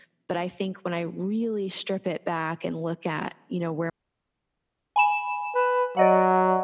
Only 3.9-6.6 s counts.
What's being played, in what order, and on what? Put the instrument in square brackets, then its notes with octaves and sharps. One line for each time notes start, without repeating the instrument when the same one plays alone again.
[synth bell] G#5 B5 E7
[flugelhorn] B4
[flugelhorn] F#3 [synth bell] D5 D#5 F#5